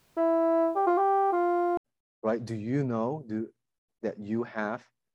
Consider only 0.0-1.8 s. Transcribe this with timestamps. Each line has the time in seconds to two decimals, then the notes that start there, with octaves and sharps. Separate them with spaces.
0.17 E4
0.76 G4
0.87 F4
0.97 G4
1.32 F4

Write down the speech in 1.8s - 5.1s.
right? Do you know do, that you have